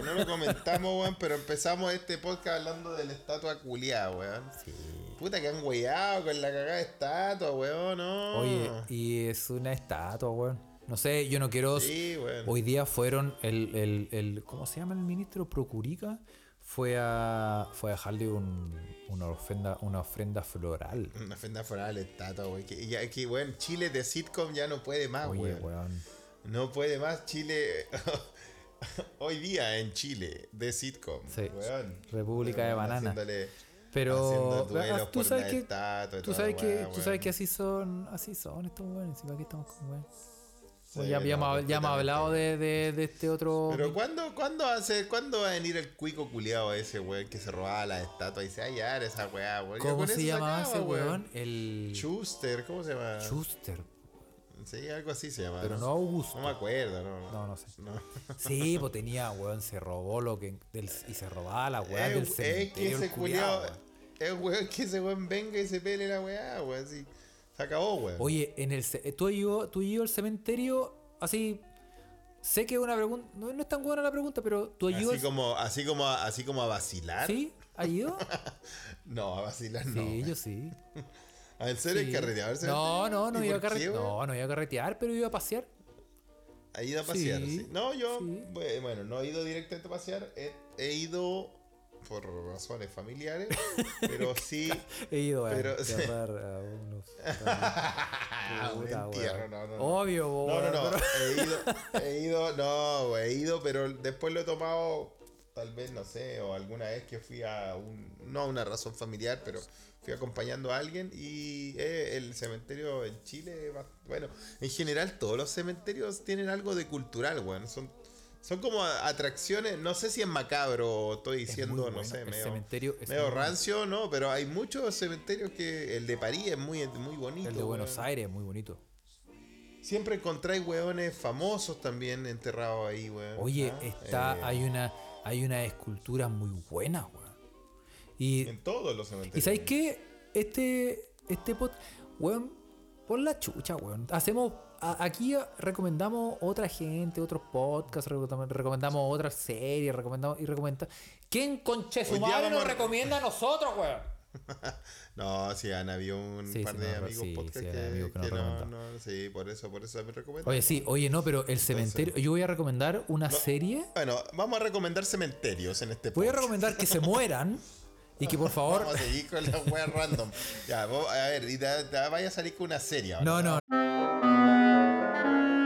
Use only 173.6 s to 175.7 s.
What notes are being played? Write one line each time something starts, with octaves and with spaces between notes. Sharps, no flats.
C3 C4
D#3 G3
B2 B3
G#3
A2
F3 G#3
D4
A#2 C#4
F3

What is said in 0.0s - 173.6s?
no lo comentamos, weón, pero empezamos este podcast hablando de la estatua culiada, weón. Puta que han weyado con la cagada de estatua, weón, no. Oye, y es una estatua, weón. No sé, yo no quiero. Sí, weón. Hoy día fueron el, el, el- ¿cómo se llama el ministro? Procurica. Fue a, fue a dejarle un, una, ofrenda, una ofrenda floral. Una ofrenda la estatua, weón. Que, ya, que, weón, Chile de sitcom ya no puede más, Oye, weón. weón. No puede más Chile. Hoy día en Chile de sitcom. Sí. weón. República de Banana. Pero ah, tú sabes que tú sabes que tú sabes que así son así son estos weones. ¿Para qué estamos con weón? Sí, ya, ya no, hemos, ya completamente. hablado de, de, de este otro. Pero ¿cuándo, cuándo, hace, ¿cuándo va a venir el cuico culiado ese weón que se robaba la estatua y se hallar esa weá, weón? Ya ¿Cómo se acaba, ese weón? El Schuster, ¿cómo se llama? Schuster. Sí, algo así se llama. Pero no Augusto. No me acuerdo, no. No, no sé. No. Sí, pues tenía, weón, se robó lo que. del- y se robaba la weá Es, del es que cementerio. ese culiado. Es weón que ese weón venga y se pele la weá, weón. Así. Se acabó, weón. Oye, en el tú has ido, tú has ido al cementerio así. Sé que es una pregunta. No, no es tan buena la pregunta, pero tú ido Así como, así como, así como a vacilar. ¿Sí? ¿Has ido? No, a vacilar no. Sí, yo sí. ¿Ah, ¿En serio Sí. carretear? No, cementerio? no, no ¿Y iba a carretear. No, no iba a carretear, pero iba a pasear. Ha ido a pasear, Sí, sí. No, yo, sí. bueno, no he ido directamente a pasear. He, he ido por razones familiares, pero sí. He ido a Pero- enterrar a unos. Un Puta, entierro, weón. no, no, no. Obvio, No, no, weón, no. He ido, he ido, no, he ido, pero después lo he tomado, tal vez, no sé, o alguna vez que fui a un, no a una razón familiar, pero fui acompañando a alguien y eh, el cementerio en Chile, bueno, en general todos los cementerios tienen algo de cultural, güey, son, son como atracciones, no sé si es macabro estoy Es diciendo, no sé, medio, cementerio es medio muy bueno. rancio, no, pero hay muchos cementerios que, el de París es muy, muy bonito. El de Buenos. Aires, muy bonito. Siempre encontráis weones famosos también enterrados ahí, weón. Oye, Ah, está, eh, hay una, hay una escultura muy buena, weón. Y, En todos los cementerios. ¿y sabéis qué? Este, este pod, weón, por la chucha, weón. Hacemos, aquí recomendamos otra gente, otros podcasts, recomendamos, otras series, recomendamos y recomendamos. ¿Quién conche su madre nos a- recomienda a nosotros, weón? No, sí, han habido un Sí, par sí, de no, amigos sí, podcast que, amigos que que no, no, sí, por eso, por eso me recomiendan. Oye, sí, oye, no, pero el cementerio. Yo voy a recomendar una serie. Bueno, vamos a recomendar cementerios en este Voy a podcast. recomendar que se mueran y que por favor. Vamos a seguir con la wea random. Ya, vos- a ver, y te, te vaya a salir con una serie ahora. No, no,